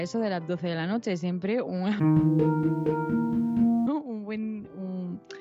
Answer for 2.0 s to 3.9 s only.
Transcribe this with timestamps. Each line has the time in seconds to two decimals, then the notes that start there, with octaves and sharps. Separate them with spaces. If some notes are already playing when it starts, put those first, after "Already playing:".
Already playing: D#3
2.16 E3
2.39 A#4
2.63 E4
2.86 A#4
3.09 A#3
3.33 A#3
3.57 A#3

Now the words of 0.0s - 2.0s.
eso de las 12 de la noche, siempre un,